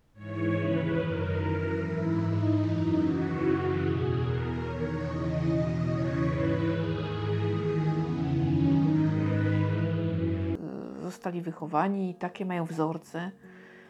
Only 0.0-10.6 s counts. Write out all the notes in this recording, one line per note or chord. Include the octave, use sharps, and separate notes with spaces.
G#2 E3 C#5
D#2 C#3 E3 B4
F#2 D#3 A#4
F#2 E3 A#4
G#2 E3 E4
G#2 E3 D#4
F#2 E3
D#2 C#3 E3 F#4
F#2 C#3 E3
E2 B2 G#4
E2 B2 A#4
E2 D#3 C#5
E2 C#3 E3 D#5
E2 B2
E2 C#3 E3 C#5
G#2 E3 B4
D#2 D#3 G#4
G#2 E3
D#2 D#3 G#4
E2 C#3 E3 B3
F#2 D#3 C#4
G#2 D#3 D#4
G#2 D#3 B4
G#2 E3
F#2 E3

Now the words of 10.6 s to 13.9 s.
y, zostali wychowani i takie mają wzorce.